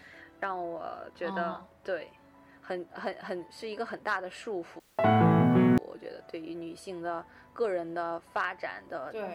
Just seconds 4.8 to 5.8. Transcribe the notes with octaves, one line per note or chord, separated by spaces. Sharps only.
E5
A2 F#5
E3
B2
F#3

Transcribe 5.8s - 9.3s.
我觉得对于女性的个人的发展的。